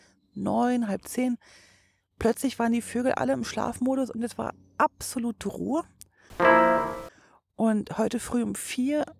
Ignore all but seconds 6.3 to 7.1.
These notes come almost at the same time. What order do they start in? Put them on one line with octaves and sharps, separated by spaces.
F3 A#3 E4